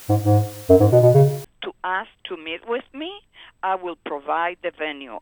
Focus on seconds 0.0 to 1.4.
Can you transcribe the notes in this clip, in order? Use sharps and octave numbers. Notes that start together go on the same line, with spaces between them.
G#2
G#2
F#2
G#2
B2
B2
C#3